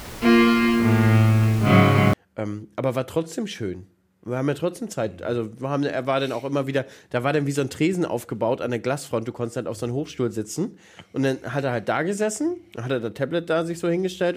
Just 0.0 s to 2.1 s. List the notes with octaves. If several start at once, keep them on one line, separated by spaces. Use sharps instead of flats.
A#3 F4
A2
G#2 C#3 F#3